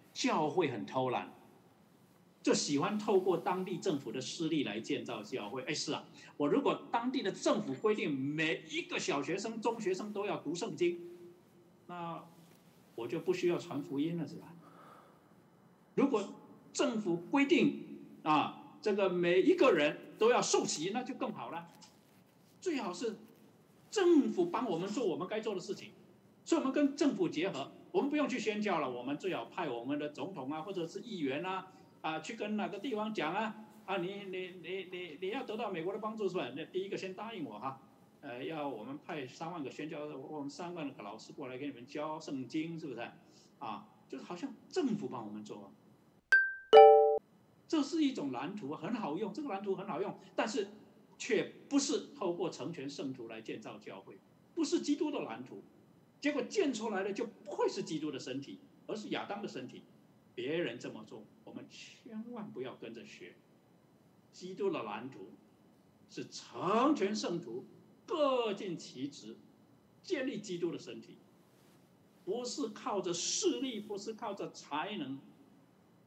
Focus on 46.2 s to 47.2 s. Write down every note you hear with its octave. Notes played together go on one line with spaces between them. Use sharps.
G6
A4 D5 G5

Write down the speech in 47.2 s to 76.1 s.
这是一种蓝图，很好用，这个蓝图很好用，但是。却不是透过成全圣徒来建造教会，不是基督的蓝图，结果建出来的就不会是基督的身体，而是亚当的身体。别人这么做，我们千万不要跟着学。基督的蓝图是成全圣徒，各尽其职，建立基督的身体，不是靠着势力，不是靠着才能，